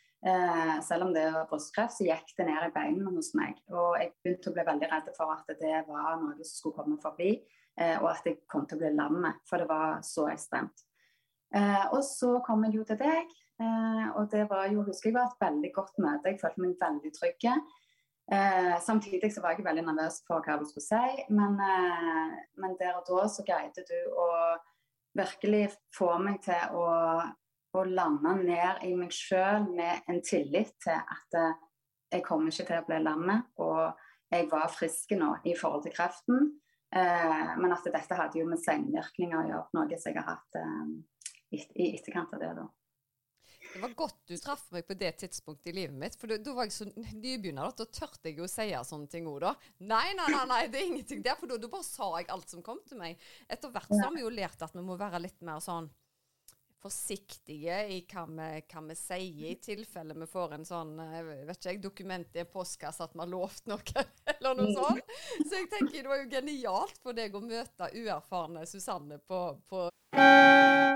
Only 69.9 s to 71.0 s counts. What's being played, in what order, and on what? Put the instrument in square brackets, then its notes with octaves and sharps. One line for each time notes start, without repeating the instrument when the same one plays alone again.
[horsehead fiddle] C#4 G5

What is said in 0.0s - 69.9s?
Eh, selv om det var brystkreft, så gikk det ned i beina hos meg. Og jeg begynte å bli veldig redd for at det var noe som skulle komme forbi, eh, og at jeg kom til å bli lammet, for det var så ekstremt. Eh, og så kom jeg jo til deg, eh, og det var jo, husker jeg var et veldig godt møte. Jeg følte meg veldig trygg. Eh, samtidig så var jeg veldig nervøs for hva du skulle si, men, eh, men der og da så greide du å virkelig få meg til å å lande ned i meg sjøl med en tillit til at eh, jeg kommer ikke til å bli lammet, og jeg var frisk nå i forhold til kreften. Eh, men at dette hadde jo med senvirkninger å gjøre, noe som jeg har hatt eh, i etterkant av det. da. Det var godt du traff meg på det tidspunktet i livet mitt. For da var jeg så nybegynner. Da tørte jeg jo å si sånne ting òg, da. Nei, nei, nei, nei, det er ingenting der. For da bare sa jeg alt som kom til meg. Etter hvert så har vi jo lært at vi må være litt mer sånn forsiktige i hva vi, hva vi, sier, i tilfelle vi får en sånn eh, vet ikke jeg, dokument i en postkasse at vi har lovt noe, eller noe sånt. Så jeg tenker det var jo genialt for deg å møte uerfarne Susanne på, på